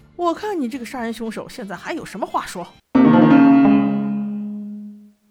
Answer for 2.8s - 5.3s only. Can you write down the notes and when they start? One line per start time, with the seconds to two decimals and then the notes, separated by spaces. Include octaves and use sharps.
2.95 C3 A#3
3.05 D#3
3.13 F3
3.21 D#3
3.30 C#3
3.65 G#3